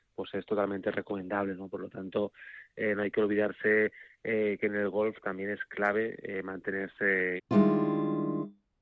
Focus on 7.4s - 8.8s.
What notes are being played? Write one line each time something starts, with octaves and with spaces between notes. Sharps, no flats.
D#3 G3 G#3 D4 E4 F4